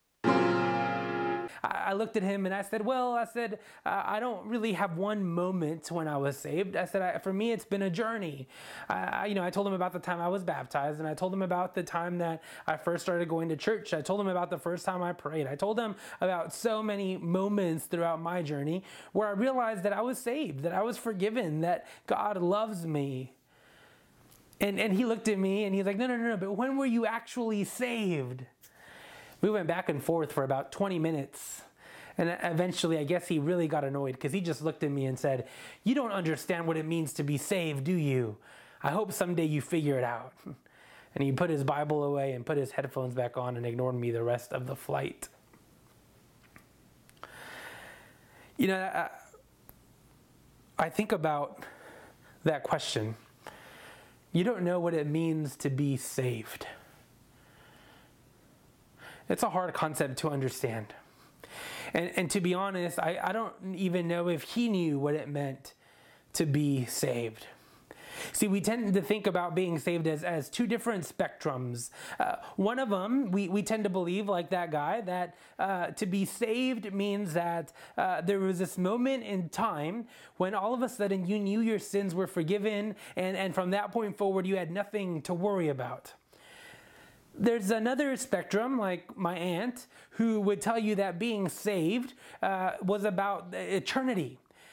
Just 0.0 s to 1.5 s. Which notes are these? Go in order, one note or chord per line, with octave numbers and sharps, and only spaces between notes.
A#2 C#3 F#3 C4 C6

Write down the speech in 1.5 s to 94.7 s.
I looked at him and I said, Well, I said, I don't really have one moment when I was saved. I said, I, For me, it's been a journey. I, you know, I told him about the time I was baptized and I told him about the time that I first started going to church. I told him about the first time I prayed. I told him about so many moments throughout my journey where I realized that I was saved, that I was forgiven, that God loves me. And, and he looked at me and he's like, no, no, no, no, but when were you actually saved? We went back and forth for about 20 minutes. And eventually, I guess he really got annoyed because he just looked at me and said, You don't understand what it means to be saved, do you? I hope someday you figure it out. And he put his Bible away and put his headphones back on and ignored me the rest of the flight. You know, I, I think about that question you don't know what it means to be saved. It's a hard concept to understand. And, and to be honest, I, I don't even know if he knew what it meant to be saved. See, we tend to think about being saved as, as two different spectrums. Uh, one of them, we, we tend to believe, like that guy, that uh, to be saved means that uh, there was this moment in time when all of a sudden you knew your sins were forgiven, and, and from that point forward, you had nothing to worry about. There's another spectrum, like my aunt, who would tell you that being saved uh, was about eternity